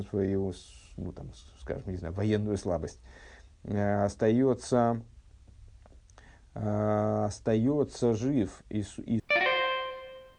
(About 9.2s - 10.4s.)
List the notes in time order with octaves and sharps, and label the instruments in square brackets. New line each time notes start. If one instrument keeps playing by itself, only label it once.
[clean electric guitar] D5
F4
F#4
C5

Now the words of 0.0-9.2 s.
свою, ну, там, скажем, не знаю, военную слабость, э, остается, остается жив и, и